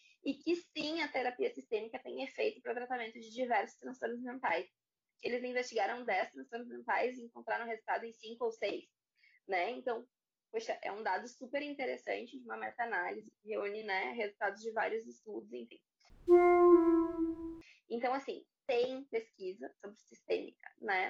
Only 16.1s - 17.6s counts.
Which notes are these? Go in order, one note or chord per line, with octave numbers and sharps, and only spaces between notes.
F4
E4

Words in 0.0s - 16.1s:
e que sim, a terapia sistêmica tem efeito para o tratamento de diversos transtornos mentais. Eles investigaram 10 transtornos mentais e encontraram resultado em 5 ou 6, né, então, poxa, é um dado super interessante de uma meta-análise que reúne, né, resultados de vários estudos, enfim.